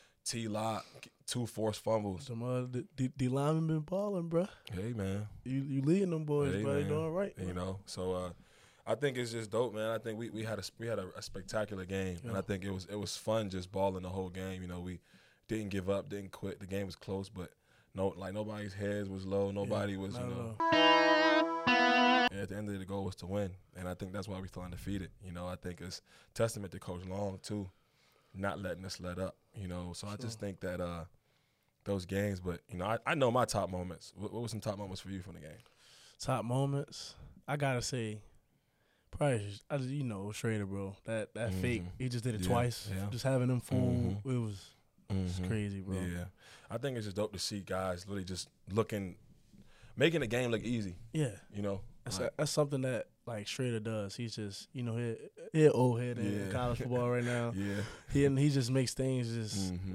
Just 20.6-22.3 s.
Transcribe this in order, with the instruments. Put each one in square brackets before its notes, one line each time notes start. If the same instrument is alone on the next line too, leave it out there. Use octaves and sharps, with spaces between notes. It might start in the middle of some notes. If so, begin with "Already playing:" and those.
Already playing: [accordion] E4
[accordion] E3 [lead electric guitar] D#4
[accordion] E4
[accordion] A#3 [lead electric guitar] B3